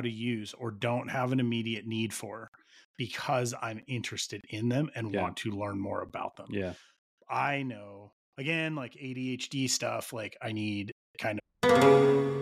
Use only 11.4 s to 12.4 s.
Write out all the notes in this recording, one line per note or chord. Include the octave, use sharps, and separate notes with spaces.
B3
A#3
C3
C#3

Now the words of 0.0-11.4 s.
to use or don't have an immediate need for because i'm interested in them and Yeah. want to learn more about them yeah I know again, like ADHD stuff, like I need kind